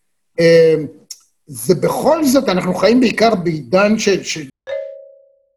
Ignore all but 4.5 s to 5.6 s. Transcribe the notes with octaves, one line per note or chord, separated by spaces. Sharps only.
C5 C#5 D#5